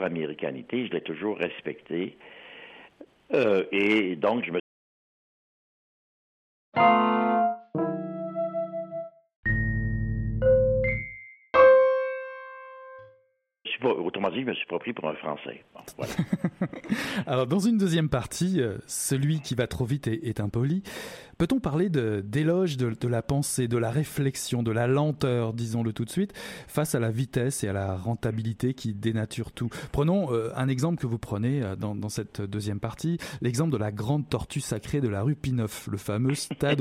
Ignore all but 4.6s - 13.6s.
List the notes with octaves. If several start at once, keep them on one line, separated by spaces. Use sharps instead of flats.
A3 B3 F4 F5 A#5 C6 D#6
D#3 F#3 E4 E5
G1 A2 A#6
C5
C7 C#7
C5 C#6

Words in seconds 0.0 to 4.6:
américanité, je l'ai toujours respectée. Euh, et donc, je me